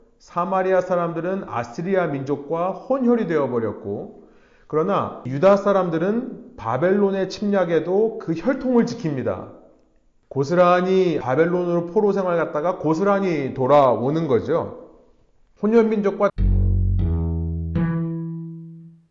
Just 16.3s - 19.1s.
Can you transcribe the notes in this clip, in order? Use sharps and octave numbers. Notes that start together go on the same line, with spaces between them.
F#1
E2
E3